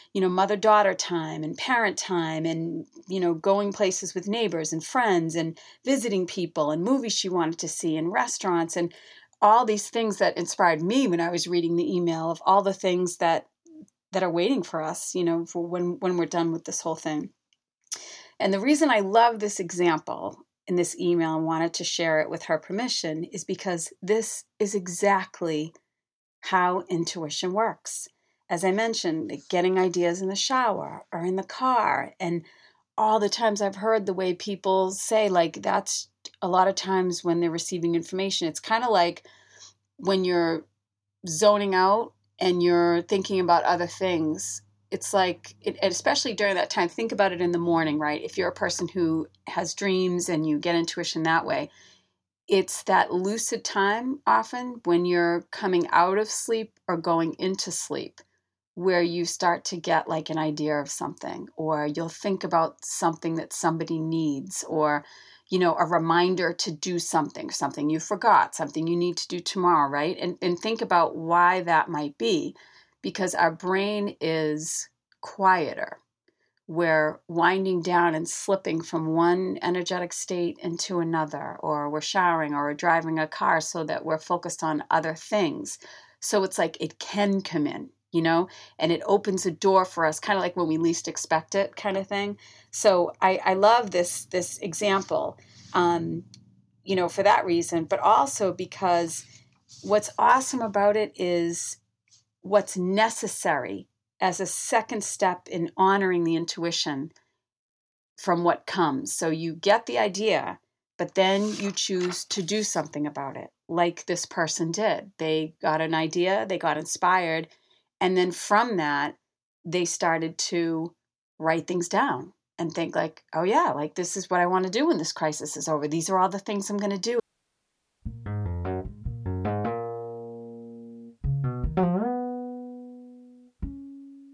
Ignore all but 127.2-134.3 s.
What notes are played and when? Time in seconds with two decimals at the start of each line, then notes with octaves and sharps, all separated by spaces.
128.05 A#2
128.26 G#2
128.45 F2
128.65 F#2
128.85 G#2
129.05 A#2
129.25 F#2
129.45 G#2
129.64 A#2
131.24 C#3
131.44 B2
131.64 D#3
131.77 F#3
131.83 F3
132.02 B3
133.62 C#4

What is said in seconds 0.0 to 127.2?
you know, mother daughter time and parent time and, you know, going places with neighbors and friends and visiting people and movies she wanted to see and restaurants and all these things that inspired me when I was reading the email of all the things that that are waiting for us, you know, for when when we're done with this whole thing. And the reason I love this example in this email and wanted to share it with her permission is because this is exactly how intuition works. As I mentioned, getting ideas in the shower or in the car, and all the times I've heard the way people say, like, that's a lot of times when they're receiving information, it's kind of like when you're zoning out and you're thinking about other things. It's like, it, especially during that time, think about it in the morning, right? If you're a person who has dreams and you get intuition that way, it's that lucid time often when you're coming out of sleep or going into sleep where you start to get like an idea of something or you'll think about something that somebody needs or you know, a reminder to do something, something you forgot, something you need to do tomorrow, right? And, and think about why that might be because our brain is quieter. We're winding down and slipping from one energetic state into another, or we're showering or we're driving a car so that we're focused on other things. So it's like it can come in you know, and it opens a door for us, kind of like when we least expect it, kind of thing. So I, I love this this example, um, you know, for that reason, but also because what's awesome about it is what's necessary as a second step in honoring the intuition from what comes. So you get the idea, but then you choose to do something about it, like this person did. They got an idea, they got inspired, and then from that, they started to write things down and think like, oh yeah, like this is what I want to do when this crisis is over. These are all the things I'm going to do.